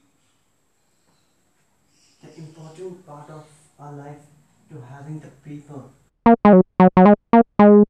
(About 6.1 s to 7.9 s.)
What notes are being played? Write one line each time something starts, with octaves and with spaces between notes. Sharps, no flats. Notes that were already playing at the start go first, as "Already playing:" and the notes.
A#3
G#3
F#3
F#3
F#3
G#3
A#3
G#3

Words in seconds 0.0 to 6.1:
The important part of our life to having the people,